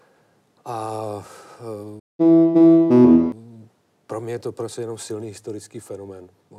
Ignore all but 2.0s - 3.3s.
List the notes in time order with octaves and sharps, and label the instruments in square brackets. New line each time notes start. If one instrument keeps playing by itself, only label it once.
[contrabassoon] E3
E3
B2
E2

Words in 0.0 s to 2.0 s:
A